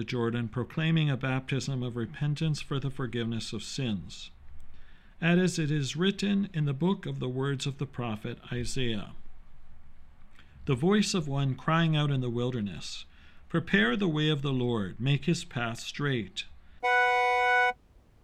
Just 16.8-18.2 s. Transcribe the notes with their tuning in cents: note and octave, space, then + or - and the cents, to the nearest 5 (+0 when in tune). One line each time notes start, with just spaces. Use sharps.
B4 +0 F#5 +0